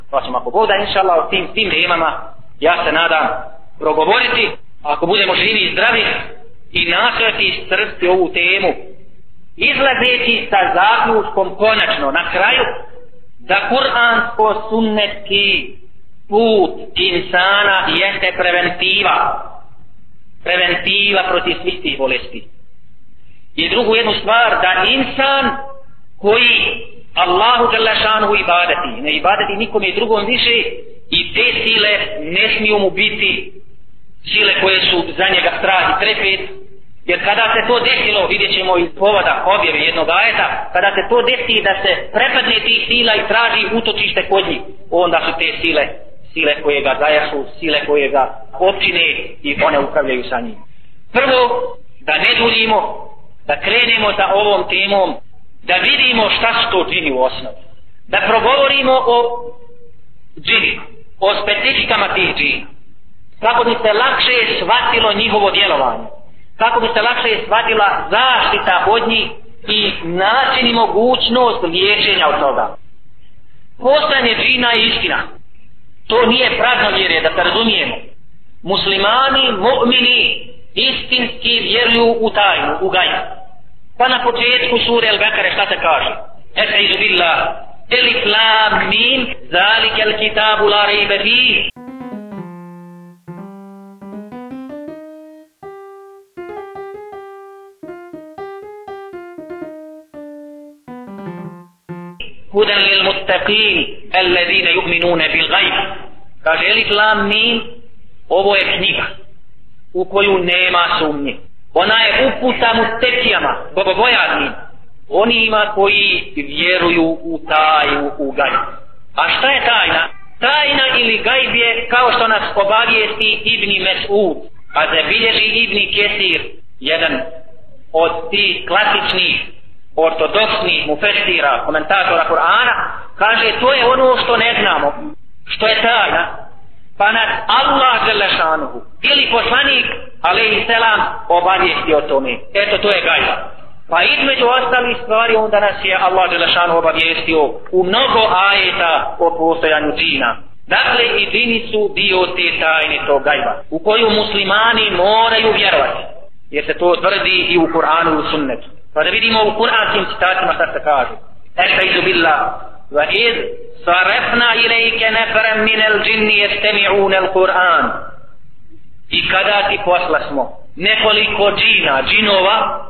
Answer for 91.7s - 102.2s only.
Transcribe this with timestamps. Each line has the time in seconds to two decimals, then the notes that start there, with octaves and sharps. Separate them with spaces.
91.76 B3
91.87 C4
92.00 B3
92.12 G#3
92.31 G3
92.37 F3
93.28 F3
93.37 G3
94.01 G3
94.12 G#3
94.32 B3
94.51 C4
94.69 D4
94.88 D#4
95.63 G4
96.37 F4
96.49 G#4
96.56 G4
96.75 G4
96.94 G#4
97.12 G4
97.83 D#4
97.88 F4
98.13 D#4
98.38 G4
98.62 G#4
98.88 G4
99.13 F4
99.38 D#4
99.50 F4
99.61 D#4
100.14 D4
100.88 B3
101.07 G3
101.18 G3
101.26 F3
101.37 G3
101.44 F3
101.89 F3